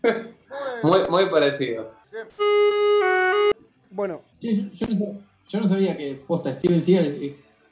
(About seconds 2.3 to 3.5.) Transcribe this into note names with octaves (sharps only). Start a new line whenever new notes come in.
G#4
G#4
F#4
G#4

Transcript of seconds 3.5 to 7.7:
Bueno, Yo, yo no, yo no sabía que posta Steven Seagal es, es-